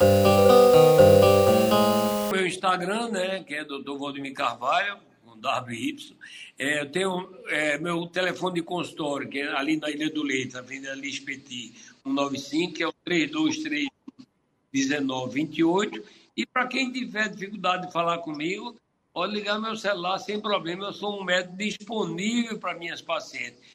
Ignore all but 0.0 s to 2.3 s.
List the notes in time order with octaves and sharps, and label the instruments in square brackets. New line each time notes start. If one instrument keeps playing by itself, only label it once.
[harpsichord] G2 [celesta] C5
[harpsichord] G3
[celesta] B4
C5
[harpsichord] B3 [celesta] B4
[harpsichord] D#3 [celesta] B4
[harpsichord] G2 [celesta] C5
[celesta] B4
[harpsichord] G3
[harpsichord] A2 [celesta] C5
[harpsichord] G#3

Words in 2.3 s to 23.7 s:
meu Instagram, né, que é doutor Valdemir Carvalho, com WY. É, eu tenho é, meu telefone de consultório, que é ali na Ilha do Leite, Avenida Lispeti, 195, que é o 323 1928. E para quem tiver dificuldade de falar comigo, pode ligar meu celular sem problema. Eu sou um médico disponível para minhas pacientes,